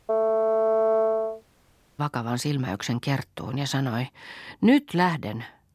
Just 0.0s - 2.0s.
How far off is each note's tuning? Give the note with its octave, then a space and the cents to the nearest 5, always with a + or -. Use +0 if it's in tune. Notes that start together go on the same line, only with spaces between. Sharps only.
A3 +10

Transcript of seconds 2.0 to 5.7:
vakavan silmäyksen kerttuun ja sanoi, nyt lähden,